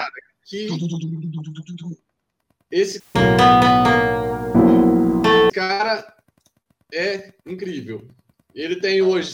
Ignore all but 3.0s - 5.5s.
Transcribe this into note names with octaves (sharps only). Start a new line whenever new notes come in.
B1 A2 F#3 A#3
B3
B3
A#3
A#1 A#2 F#3 B3 E4
A3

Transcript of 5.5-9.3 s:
cara é incrível. Ele tem hoje